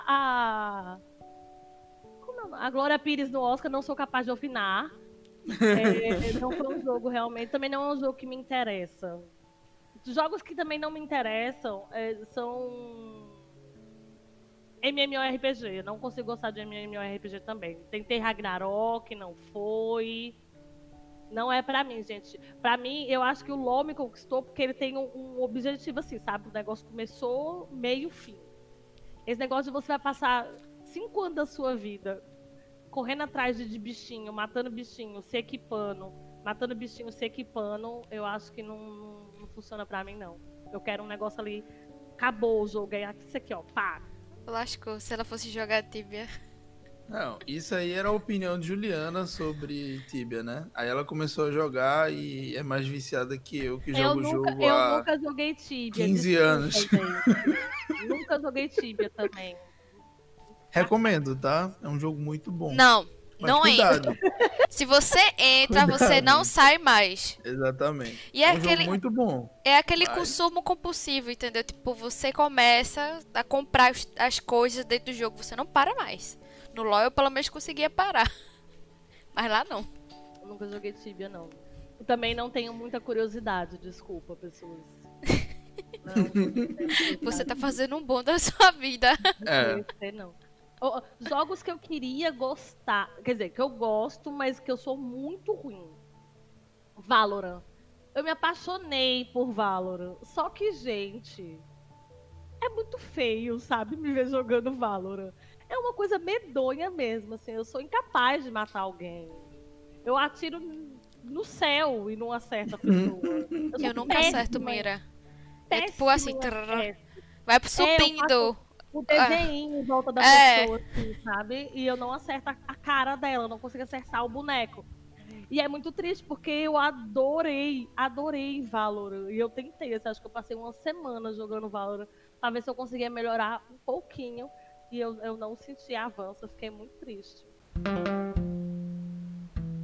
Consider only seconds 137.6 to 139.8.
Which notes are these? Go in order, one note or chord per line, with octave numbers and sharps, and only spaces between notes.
F3
G3
F3
G3
F3
E3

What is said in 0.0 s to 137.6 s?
a... Como é? A Glória Pires no Oscar, não sou capaz de opinar. É, não foi um jogo realmente, também não é um jogo que me interessa. Jogos que também não me interessam é, são MMORPG. Não consigo gostar de MMORPG também. Tentei Ragnarok, não foi. Não é pra mim, gente. Pra mim, eu acho que o LoL me conquistou porque ele tem um, um objetivo assim, sabe? O negócio começou, meio, fim. Esse negócio de você vai passar cinco anos da sua vida correndo atrás de bichinho, matando bichinho, se equipando, matando bichinho, se equipando, eu acho que não, não, não funciona pra mim, não. Eu quero um negócio ali, acabou o jogo, aí isso aqui, ó, pá. Lascou, se ela fosse jogar Tibia. Não, isso aí era a opinião de Juliana sobre Tibia, né? Aí ela começou a jogar e é mais viciada que eu, que Eu jogo o jogo eu há... nunca joguei Tibia. 15 desculpa, anos. nunca joguei Tibia também. Recomendo, tá? É um jogo muito bom. Não, Mas não cuidado. entra. Se você entra, você Cuidado. não sai mais. Exatamente. E é um aquele- jogo muito bom. É aquele consumo compulsivo, entendeu? Tipo, você começa a comprar as coisas dentro do jogo, você não para mais. No LoL eu pelo menos conseguia parar. Mas lá não. Eu nunca joguei Tibia, não. Eu também não tenho muita curiosidade, desculpa, pessoas. Não, não. Você tá fazendo um bom da sua vida. É. Sei não. Jogos que eu queria gostar, quer dizer, que eu gosto, mas que eu sou muito ruim. Valorant. Eu me apaixonei por Valorant. Só que, gente, é muito feio, sabe, me ver jogando Valorant. É uma coisa medonha mesmo, assim, eu sou incapaz de matar alguém. Eu atiro no céu e não acerto a pessoa. Eu sou nunca péssima, acerto mira. É tipo assim, trrr, vai pro É, eu subindo. O desenho em volta da É. pessoa, assim, sabe? E eu não acerto a- cara dela, eu não consigo acertar o boneco. E é muito triste, porque eu adorei, adorei Valorant. E eu tentei, assim, acho que eu passei uma semana jogando Valorant pra ver se eu conseguia melhorar um pouquinho. E eu, eu não senti avanço, eu fiquei muito triste.